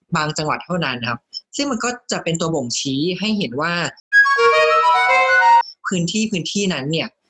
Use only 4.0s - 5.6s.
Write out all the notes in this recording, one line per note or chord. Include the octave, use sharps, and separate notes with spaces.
G#6
C#6
A#4
D#5
E6
B5
F#5
C5
F#6
A#5